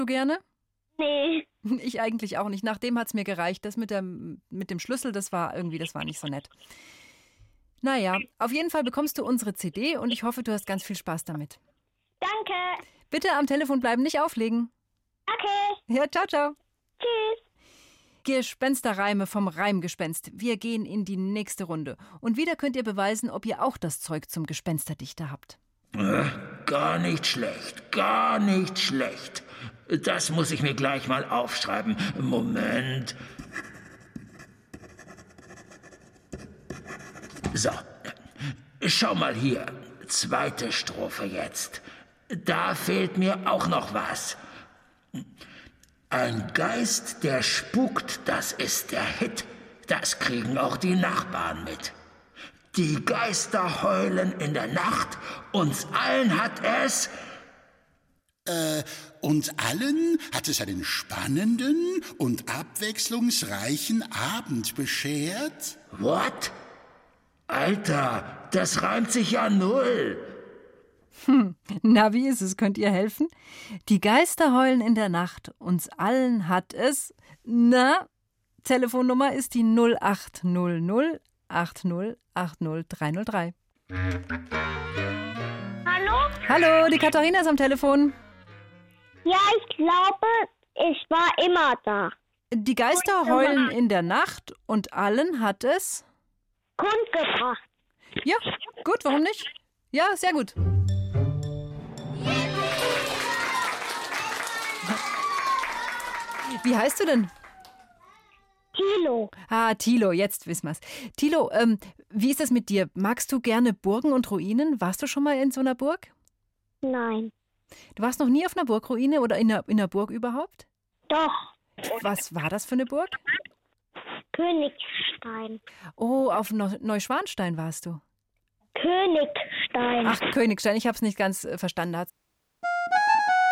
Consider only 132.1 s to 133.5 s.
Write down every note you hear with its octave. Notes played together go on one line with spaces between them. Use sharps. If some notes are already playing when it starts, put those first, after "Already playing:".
F5
F#5
G#5
A5
G#5
F#5